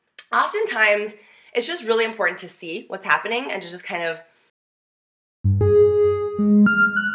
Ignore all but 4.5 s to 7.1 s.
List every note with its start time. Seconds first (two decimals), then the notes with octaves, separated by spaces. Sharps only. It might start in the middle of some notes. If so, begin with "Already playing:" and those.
5.44 G2
5.61 G#4
6.39 G#3
6.66 F6
6.96 F#6